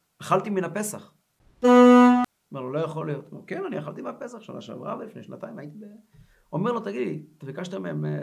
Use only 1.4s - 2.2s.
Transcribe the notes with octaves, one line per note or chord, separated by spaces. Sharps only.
B3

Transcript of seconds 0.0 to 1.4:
אכלתי מן הפסח.